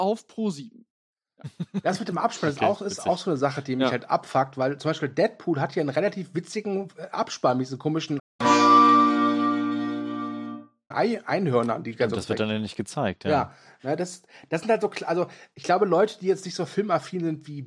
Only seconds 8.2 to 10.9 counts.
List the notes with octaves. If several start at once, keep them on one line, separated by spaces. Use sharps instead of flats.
A#2 D4